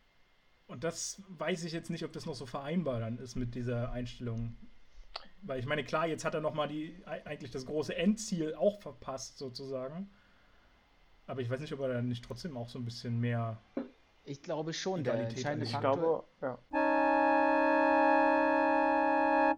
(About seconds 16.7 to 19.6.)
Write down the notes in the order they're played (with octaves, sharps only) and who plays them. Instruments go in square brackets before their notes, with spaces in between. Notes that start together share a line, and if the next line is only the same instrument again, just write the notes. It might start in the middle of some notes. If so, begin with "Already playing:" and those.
[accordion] C#4 D#4 G#5 A5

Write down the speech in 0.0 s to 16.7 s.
Und das weiß ich jetzt nicht, ob das noch so vereinbar dann ist mit dieser Einstellung. Weil ich meine, klar, jetzt hat er nochmal die eigentlich das große Endziel auch verpasst, sozusagen. Aber ich weiß nicht, ob er dann nicht trotzdem auch so ein bisschen mehr. Ich glaube schon, der entscheidende ich Faktor. Glaube, ja.